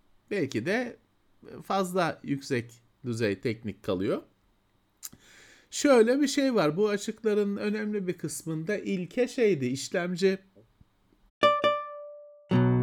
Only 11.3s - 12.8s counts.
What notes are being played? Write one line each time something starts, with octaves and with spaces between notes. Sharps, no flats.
D5
D5
B1 B2 F#3